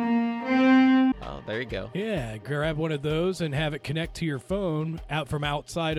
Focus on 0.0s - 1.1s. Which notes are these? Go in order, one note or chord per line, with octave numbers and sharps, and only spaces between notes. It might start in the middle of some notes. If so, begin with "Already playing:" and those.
Already playing: A#3
C4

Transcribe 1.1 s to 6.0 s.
Oh, there you go. Yeah, grab one of those and have it connect to your phone out from outside